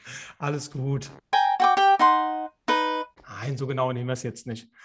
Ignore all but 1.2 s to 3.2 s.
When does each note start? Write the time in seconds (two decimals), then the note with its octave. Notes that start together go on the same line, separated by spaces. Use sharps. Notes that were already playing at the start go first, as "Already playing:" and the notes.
1.33 G5 G#5 A#5
1.60 F#4 G5 D6
1.77 G4 G5
1.99 D#4 F#5 C6
2.68 D#4 B4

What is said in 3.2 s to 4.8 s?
Nein, so genau nehmen wir es jetzt nicht.